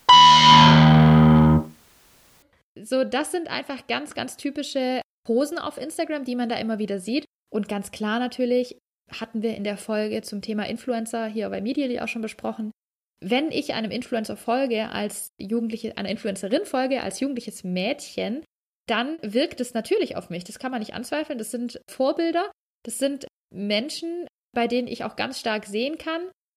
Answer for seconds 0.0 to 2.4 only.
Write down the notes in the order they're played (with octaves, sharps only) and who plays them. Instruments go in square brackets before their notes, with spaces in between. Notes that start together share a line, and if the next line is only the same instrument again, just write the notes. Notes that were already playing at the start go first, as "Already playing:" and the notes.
[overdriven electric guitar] D#2 B5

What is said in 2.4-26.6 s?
So, das sind einfach ganz, ganz typische Posen auf Instagram, die man da immer wieder sieht. Und ganz klar natürlich hatten wir in der Folge zum Thema Influencer hier bei Medially auch schon besprochen. Wenn ich einem Influencer folge als Jugendliche, einer Influencerin folge als jugendliches Mädchen, dann wirkt es natürlich auf mich. Das kann man nicht anzweifeln. Das sind Vorbilder. Das sind Menschen, bei denen ich auch ganz stark sehen kann,